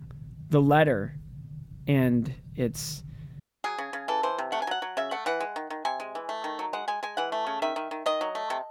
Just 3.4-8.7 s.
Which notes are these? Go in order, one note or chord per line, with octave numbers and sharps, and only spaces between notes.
F#3 G#4
C#3
C#3
E3 A4
E3 C5
C3
A3 F#5
G#5
F#3 F#5
F#3
C#3 E5
A3 F#5
E3 F#5
G#3
D#3
D#3
C3 G#5
G#3
E3
A3
D#3
F#3
G#3 F#5
G#3 G#5
G#3 G#5
E3 F#5
A3
C#3
D#3 E5
D#3
D#3
D#3 D#5
F#3
A3
C3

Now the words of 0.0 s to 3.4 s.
the letter, and it's